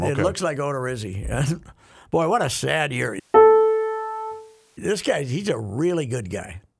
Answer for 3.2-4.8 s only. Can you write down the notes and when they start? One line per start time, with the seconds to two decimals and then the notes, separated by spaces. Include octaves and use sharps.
3.34 A4